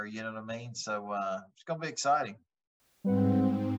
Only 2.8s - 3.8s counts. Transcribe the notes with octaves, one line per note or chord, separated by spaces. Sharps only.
G#2 G3 C4 B4 F#5